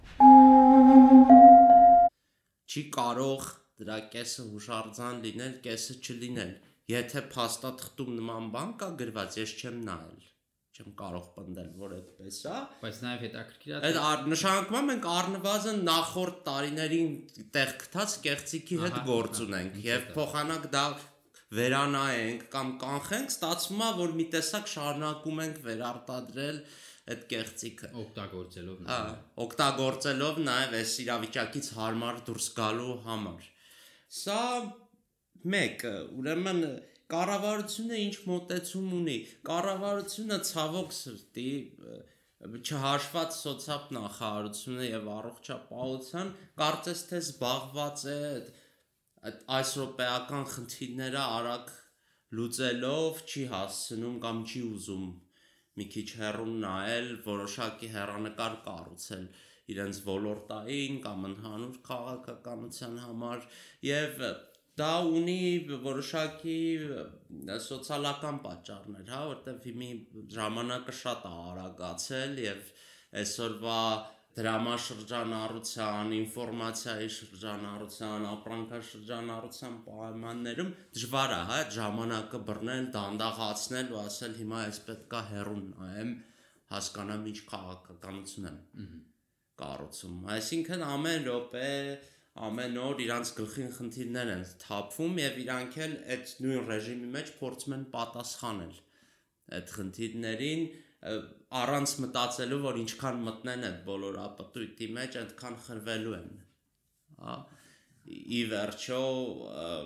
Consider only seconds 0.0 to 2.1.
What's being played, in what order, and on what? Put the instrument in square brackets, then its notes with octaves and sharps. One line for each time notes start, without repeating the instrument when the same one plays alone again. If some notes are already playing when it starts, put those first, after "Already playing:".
[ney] C4 [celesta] G#5
[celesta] F5
F5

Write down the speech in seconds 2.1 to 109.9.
Չի կարող դրա կեսը հուշարձան լինել, կեսը չլինել։ Եթե փաստաթղթում նման բան կա գրված, ես չեմ նայել չեմ կարող պնդել, որ այդպես է, բայց նաև հետաքրքիր է։ Այդ նշանակում մենք առնվազն նախորդ տարիներին տեղ գտած կեղծիքի հետ գործ ունենք եւ փոխանակ դա վերանայենք կամ կանխենք, ստացվում է, որ մի տեսակ շարունակում ենք վերարտադրել այդ կեղծիքը օգտագործելով Հա, օգտագործելով նաև այս իրավիճակից հարմար դուրս գալու համար։ Սա մեկը, ուրեմն կառավարությունը ինչ մոտեցում ունի։ Կառավարությունը ցավոք սրտի չհաշված սոցիալ նախարարությունը եւ առողջապահության կարծես թե զբաղված է այս ռոպեական խնդիրները արագ լուծելով չի հասցնում կամ չի ուզում մի քիչ հեռուն նայել, որոշակի հերանեկար կառուցել իրենց ոլորտային կամ ընդհանուր քաղաքականության համար եւ դա ունի որոշակի սոցիալական պատճառներ, հա, որտեղ հիմի ժամանակը շատ է արագացել եւ այսօրվա դրամաշրջանառության, ինֆորմացիայի շրջանառության, ապրանքաշրջանառության պայմաններում դժվար է, հա, ժամանակը բռնել, դանդաղացնել ու ասել հիմա այս պետքա հերուն նայեմ, հասկանամ ինչ քաղաքականություն եմ կառուցում։ Այսինքն ամեն րոպե ամեն օր իրանց գլխին խնդիրներ են թափվում եւ իրանք էլ այդ նույն ռեժիմի մեջ փորձում են պատասխանել այդ խնդիրներին առանց մտածելու որ ինչքան մտնեն այդ բոլոր ապտույտի մեջ այդքան խրվելու են հա ի վերջո